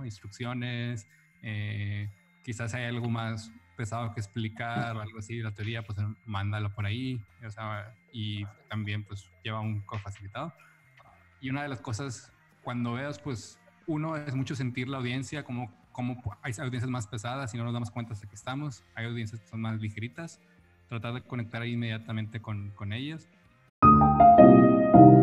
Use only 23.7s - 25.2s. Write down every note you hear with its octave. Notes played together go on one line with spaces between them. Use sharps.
D2 D3 D#6
G5
F5
C2 A#2 D#5
C2 C3 D#3 F5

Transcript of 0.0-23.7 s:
Instrucciones, eh, quizás hay algo más pesado que explicar o algo así, la teoría, pues mándalo por ahí, o sea, y también pues lleva un cofacilitado. Y una de las cosas, cuando veas, pues uno es mucho sentir la audiencia, como, como hay audiencias más pesadas y no nos damos cuenta hasta que estamos, hay audiencias que son más ligeritas, tratar de conectar ahí inmediatamente con, con ellas.